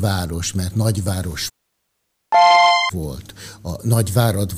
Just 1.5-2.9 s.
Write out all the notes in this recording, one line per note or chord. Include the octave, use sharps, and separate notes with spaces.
F5 A5 C6